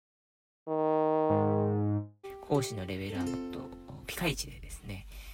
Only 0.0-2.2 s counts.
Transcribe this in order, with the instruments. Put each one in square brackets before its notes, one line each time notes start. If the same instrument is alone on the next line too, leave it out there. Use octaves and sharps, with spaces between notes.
[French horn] D#3
[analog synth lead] G#2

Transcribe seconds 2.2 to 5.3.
講師のレベルはもっとピカイチでですね、